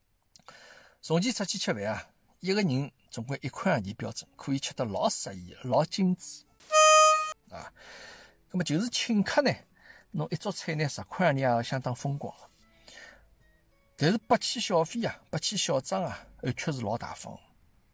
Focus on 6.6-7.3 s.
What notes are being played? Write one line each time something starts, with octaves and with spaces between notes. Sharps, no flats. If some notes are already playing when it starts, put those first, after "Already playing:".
D#5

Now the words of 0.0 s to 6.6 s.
从前出去吃饭啊，一个人总归一块洋钿标准，可以吃得老适意，老精致。